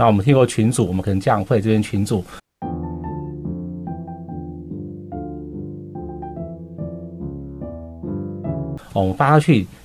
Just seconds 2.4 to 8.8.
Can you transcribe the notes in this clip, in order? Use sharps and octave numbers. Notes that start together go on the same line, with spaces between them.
E2 D3 F3 G5
A5
D2 D3 F3 A5
F2 D3 F3
F2 E3 G5
G5
E2 D3 F3 G5
G2 D3 F3
D2 D3 F3 F5
G2 D3 F3
D2 D3 F3 G5
G5
G5
F2 E3 E5
F2 E3 D5
C#2 C#3 F3
E2 E3 D5
G2 D3 F3
D2 C#3 E3 E5